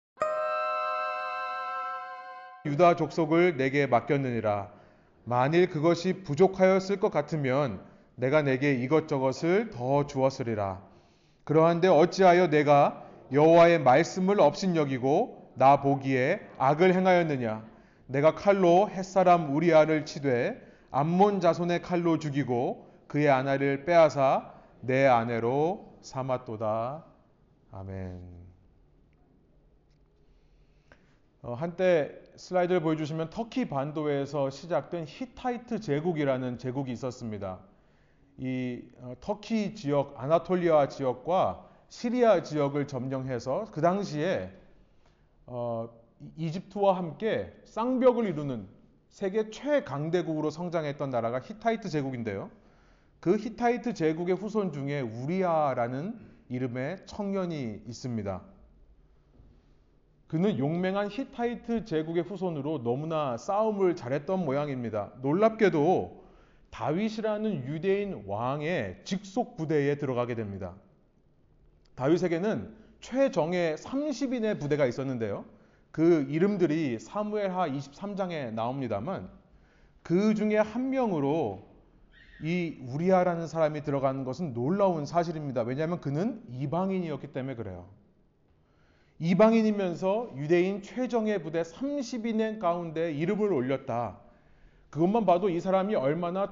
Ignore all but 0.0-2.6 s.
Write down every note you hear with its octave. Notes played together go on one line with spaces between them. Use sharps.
C5 D#5 F#5 E6